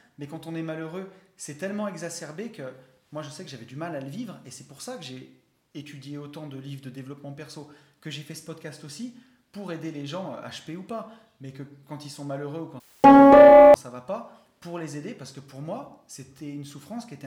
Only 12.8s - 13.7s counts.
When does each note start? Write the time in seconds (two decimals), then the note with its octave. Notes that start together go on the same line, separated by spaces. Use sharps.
13.04 C#4
13.32 D5